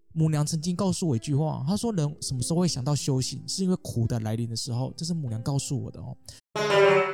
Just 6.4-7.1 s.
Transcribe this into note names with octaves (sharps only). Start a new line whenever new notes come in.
G#3
G3
F#3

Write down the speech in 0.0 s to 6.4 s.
母娘曾经告诉我一句话，她说：“人什么时候会想到修行，是因为苦的来临的时候。”这是母娘告诉我的哦。